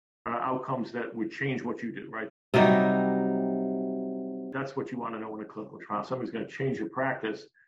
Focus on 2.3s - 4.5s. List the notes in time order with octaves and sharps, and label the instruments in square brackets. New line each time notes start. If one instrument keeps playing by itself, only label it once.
[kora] C3 F#3 G3 D#4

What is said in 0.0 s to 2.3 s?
uh, outcomes that would change what you do. Right?